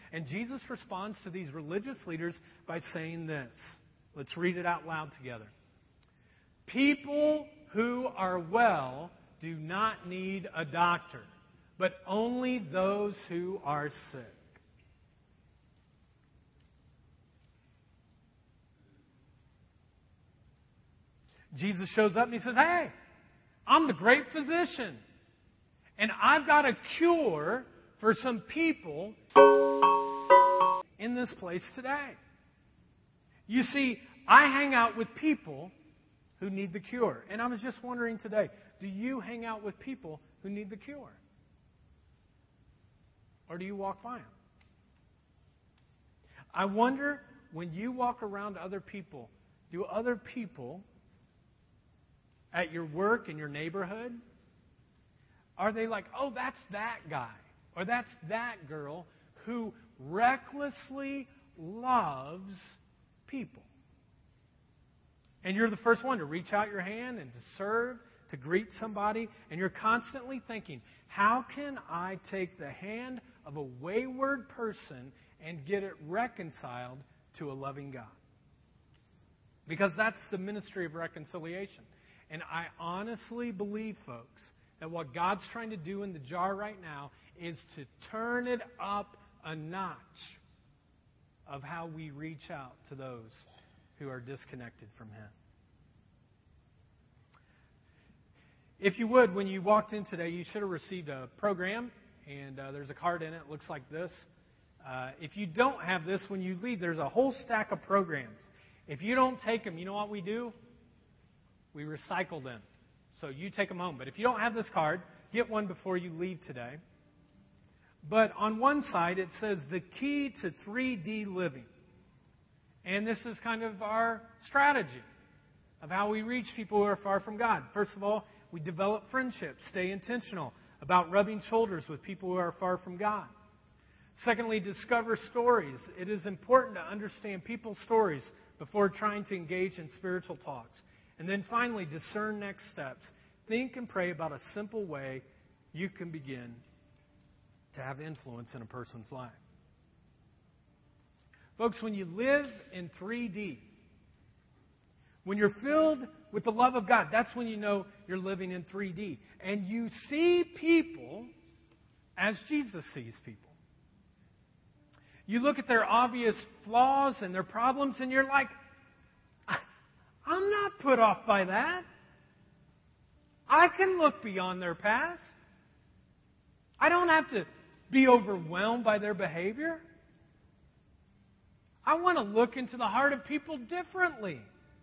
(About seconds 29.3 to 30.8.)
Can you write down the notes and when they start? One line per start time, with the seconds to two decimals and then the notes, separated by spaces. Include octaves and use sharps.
29.36 C#4 G#4 C#5 A#5 C#6
29.82 A#5 C#6
30.30 F#4 C#5 B5 D#6
30.60 A#5 C#6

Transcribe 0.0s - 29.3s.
And Jesus responds to these religious leaders by saying this. Let's read it out loud together. People who are well do not need a doctor, but only those who are sick. Jesus shows up and he says, Hey, I'm the great physician. And I've got a cure for some people